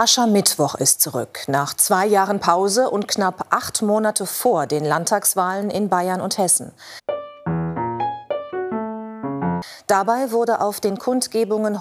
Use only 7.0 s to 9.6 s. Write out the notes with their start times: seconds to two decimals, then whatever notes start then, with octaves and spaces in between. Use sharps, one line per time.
7.09 D5
7.46 E2
7.76 A#2
8.00 G#5
8.30 D5
8.53 F#4
8.71 A3
9.23 C#3
9.42 F2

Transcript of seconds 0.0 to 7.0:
Aschermittwoch ist zurück. Nach zwei Jahren Pause und knapp acht Monate vor den Landtagswahlen in Bayern und Hessen.